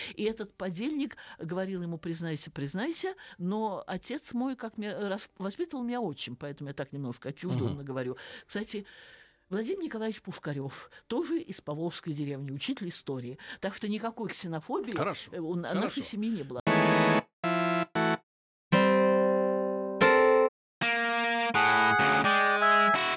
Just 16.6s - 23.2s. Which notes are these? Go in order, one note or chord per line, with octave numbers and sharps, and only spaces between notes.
D#3 E3 G#3 A3 B3 C#5
F3 E4
E3 A3 F#4
G3 C4
C4 A4 A#4
A#3
A2 G#4 F#5
D2 C#3
G#3 D5 G5
E5 G#5
E4 F#4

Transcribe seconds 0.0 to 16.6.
И этот подельник говорил ему, признайся, признайся, но отец мой, как меня воспитывал меня отчим, поэтому я так немножко отчужденно говорю. Кстати, Владимир Николаевич Пушкарев, тоже из Поволжской деревни, учитель истории. Так что никакой ксенофобии Хорошо, э, у хорошо. нашей семьи не было.